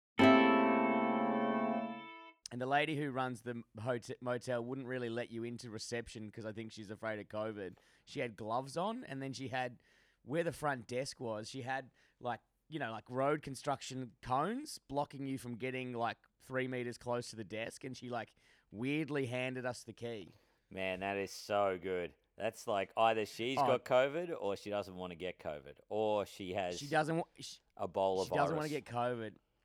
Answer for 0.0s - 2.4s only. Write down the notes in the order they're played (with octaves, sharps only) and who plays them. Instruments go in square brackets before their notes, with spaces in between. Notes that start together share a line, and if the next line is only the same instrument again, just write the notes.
[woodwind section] C#3 A3 A#3 [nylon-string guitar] C4 G4 E5 [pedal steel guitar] E4 A4